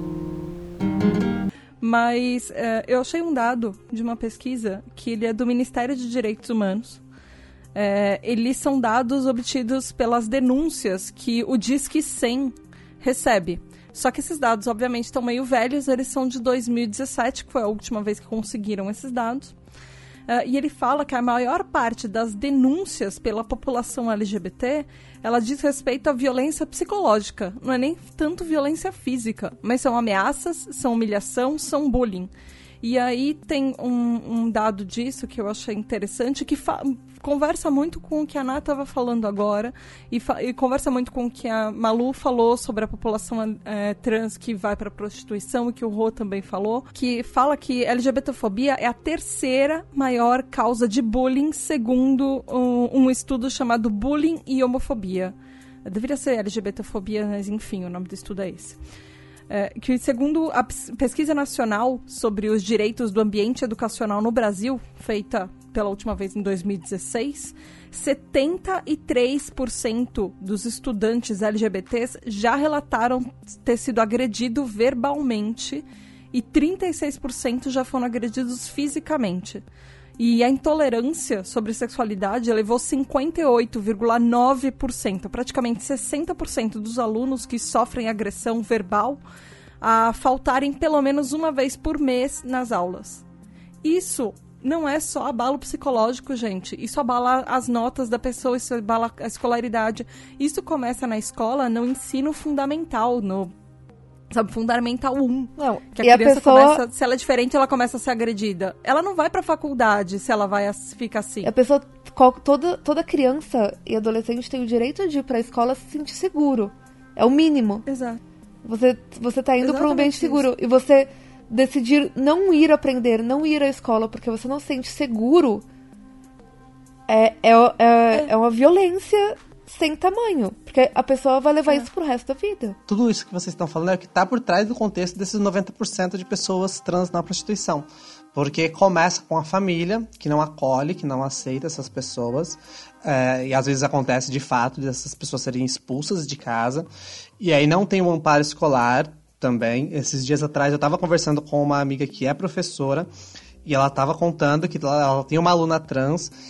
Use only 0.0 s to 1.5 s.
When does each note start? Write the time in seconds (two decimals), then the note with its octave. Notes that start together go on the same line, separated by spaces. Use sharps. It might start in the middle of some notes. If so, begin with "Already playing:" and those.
Already playing: D#2 D#3 F3
0.80 G2 D#3 G3
1.00 F3 G#3
1.14 G#3
1.20 G3 A#3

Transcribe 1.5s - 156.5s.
Mas é, eu achei um dado de uma pesquisa que ele é do Ministério de Direitos Humanos. É, eles são dados obtidos pelas denúncias que o Disque 100 recebe. Só que esses dados, obviamente, estão meio velhos, eles são de 2017, que foi a última vez que conseguiram esses dados. Uh, e ele fala que a maior parte das denúncias pela população LGBT ela diz respeito à violência psicológica. Não é nem tanto violência física, mas são ameaças, são humilhação, são bullying. E aí tem um, um dado disso que eu achei interessante, que conversa muito com o que a Ana estava falando agora e, e, conversa muito com o que a Malu falou sobre a população é, trans que vai para a prostituição e que o Rô também falou, que fala que LGBTfobia é a terceira maior causa de bullying, segundo um, um estudo chamado Bullying e Homofobia. Deveria ser LGBTfobia, mas enfim, o nome do estudo é esse. É, que segundo a pesquisa nacional sobre os direitos do ambiente educacional no Brasil, feita pela última vez em 2016, 73% dos estudantes LGBTs já relataram ter sido agredido verbalmente e 36% já foram agredidos fisicamente. E a intolerância sobre sexualidade elevou 58,9%. Praticamente 60% dos alunos que sofrem agressão verbal a faltarem pelo menos uma vez por mês nas aulas. Isso não é só abalo psicológico, gente. Isso abala as notas da pessoa, isso abala a escolaridade. Isso começa na escola, no ensino fundamental, no sabe, fundamental 1. Não, que a, a criança pessoa... começa, se ela é diferente, ela começa a ser agredida. Ela não vai pra faculdade se ela vai fica assim. A pessoa, toda, toda criança e adolescente tem o direito de ir pra escola se sentir seguro. É o mínimo. Exato. Você, você tá indo para um ambiente seguro. Isso. E você decidir não ir aprender, não ir à escola porque você não se sente seguro, é, é, é, é. é uma violência sem tamanho. Porque a pessoa vai levar é. isso pro resto da vida. Tudo isso que vocês estão falando é o que tá por trás do contexto desses 90% de pessoas trans na prostituição. Porque começa com a família, que não acolhe, que não aceita essas pessoas. É, e às vezes acontece de fato dessas pessoas serem expulsas de casa. E aí não tem um amparo escolar também. Esses dias atrás eu estava conversando com uma amiga que é professora. E ela estava contando que ela, tem uma aluna trans